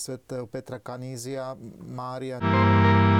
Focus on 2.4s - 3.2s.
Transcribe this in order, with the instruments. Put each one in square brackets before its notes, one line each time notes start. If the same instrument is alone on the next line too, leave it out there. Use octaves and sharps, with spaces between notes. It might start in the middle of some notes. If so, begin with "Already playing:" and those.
Already playing: [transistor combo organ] G2 E3 A#3
C5
A#4